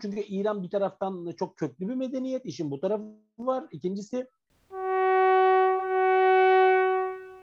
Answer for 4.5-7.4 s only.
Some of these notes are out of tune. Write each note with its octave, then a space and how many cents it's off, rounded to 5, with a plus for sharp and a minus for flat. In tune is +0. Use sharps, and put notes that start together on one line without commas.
F#4 +30
F#4 +25